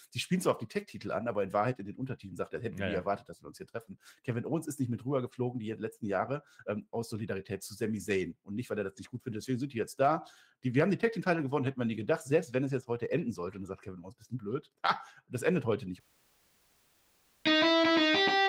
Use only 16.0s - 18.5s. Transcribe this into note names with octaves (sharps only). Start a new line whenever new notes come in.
D#4
E4
E4
D#4
G4
G4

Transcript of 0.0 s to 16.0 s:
Die spielen zwar auch die Tech-Titel an, aber in Wahrheit in den Untertiteln sagt er, hätten wir ja, nie ja. erwartet, dass wir uns hier treffen. Kevin Owens ist nicht mit rüber geflogen die letzten Jahre ähm, aus Solidarität zu Sami Zayn und nicht, weil er das nicht gut findet. Deswegen sind die jetzt da. Die, wir haben die Tag-Team-Title gewonnen, hätte man nie gedacht. Selbst wenn es jetzt heute enden sollte, und dann sagt Kevin Owens, du blöd. Ha, das endet heute nicht.